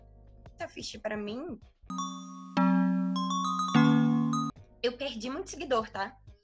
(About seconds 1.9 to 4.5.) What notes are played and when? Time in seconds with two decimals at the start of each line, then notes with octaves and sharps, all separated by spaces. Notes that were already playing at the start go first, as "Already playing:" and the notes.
Already playing: F#3 C4 D#6
1.98 C#6
2.57 F#3 C4
3.16 C6
3.30 C#6
3.45 D#6
3.59 D#6
3.68 C#6
3.74 D#3 A#3 C#4 C6
3.84 C#6
4.33 D#6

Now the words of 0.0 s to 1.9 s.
essa ficha para mim,